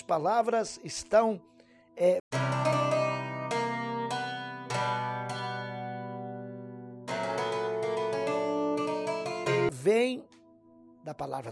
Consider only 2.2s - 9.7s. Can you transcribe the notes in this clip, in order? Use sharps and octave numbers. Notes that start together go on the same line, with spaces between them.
C3 E3 G3 C#4
D4
D#4
D4
D#4
A#3
B3
B2 G3 B3
B3
A#2 F#3 A3 C4
C#4
B3
B3
A#3
B3
C#4
D4
D4
D#4
E4
F4
C3 F3 G#3 F4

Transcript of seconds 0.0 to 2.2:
palavras estão, é,